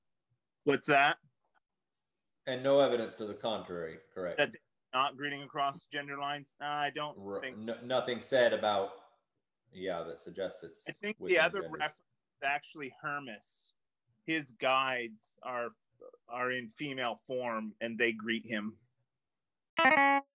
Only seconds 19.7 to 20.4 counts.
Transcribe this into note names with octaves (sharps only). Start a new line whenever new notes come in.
E4
C4
D#4
C#4